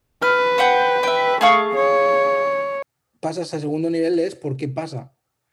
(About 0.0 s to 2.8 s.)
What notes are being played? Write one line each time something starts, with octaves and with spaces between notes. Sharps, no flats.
B4 F6
C5 F#5 G5
E5 G5
A3 G#4 F5 C#6
C#5